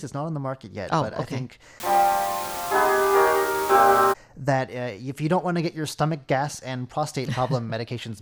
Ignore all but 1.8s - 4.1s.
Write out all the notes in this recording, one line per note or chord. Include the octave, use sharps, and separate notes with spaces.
F3 G3
B3 D#4 G4 G#4
A#4 C#5 D#5
A#2 C4 G4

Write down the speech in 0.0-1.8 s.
It's not on the market yet. Oh, but I okay. think